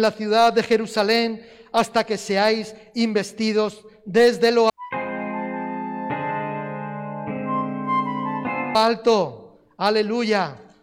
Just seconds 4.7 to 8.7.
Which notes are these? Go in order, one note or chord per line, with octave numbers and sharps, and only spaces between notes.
B5
F3 G#3 C4 G#4 C5 G#5
A5
A5
D3 G#3 D4 G#4 C5
D3 G#3 C4
C6
C6
B5
A5
B3 D4 F4 A4 C5 G#5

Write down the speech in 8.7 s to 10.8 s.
alto. Aleluya.